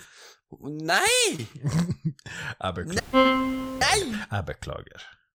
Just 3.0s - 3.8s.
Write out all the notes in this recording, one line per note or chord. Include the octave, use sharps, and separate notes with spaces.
C4